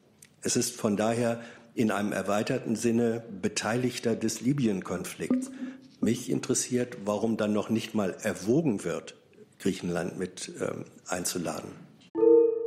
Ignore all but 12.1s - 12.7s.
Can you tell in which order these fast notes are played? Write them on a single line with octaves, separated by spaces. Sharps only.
E4 A4 A#4